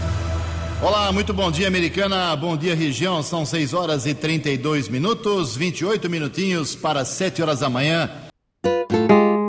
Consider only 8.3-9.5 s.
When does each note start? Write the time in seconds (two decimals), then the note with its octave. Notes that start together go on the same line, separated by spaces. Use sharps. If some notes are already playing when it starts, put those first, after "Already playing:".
8.64 F4 B4
8.90 A2 F4 A4
9.09 G#3 F4 G4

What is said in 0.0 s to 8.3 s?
Olá, muito bom dia, americana. Bom dia, região. São 6 horas e 32 minutos, 28 minutinhos para 7 horas da manhã